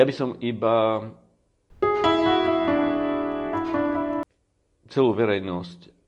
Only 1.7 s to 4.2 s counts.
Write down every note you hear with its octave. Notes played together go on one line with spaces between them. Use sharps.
G#4
E4
F#4
E4
D4
E4
D4
E4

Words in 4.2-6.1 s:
celú verejnosť